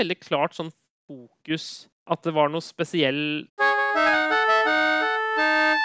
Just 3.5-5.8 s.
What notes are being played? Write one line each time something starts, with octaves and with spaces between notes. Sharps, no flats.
G#4 C#5
C#5
D#4 E5
G#5
F#5
A4 F#5
E5
D#4 F#5
A4
D#4 A5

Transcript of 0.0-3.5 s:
veldig klart sånn fokus at det var noe spesiell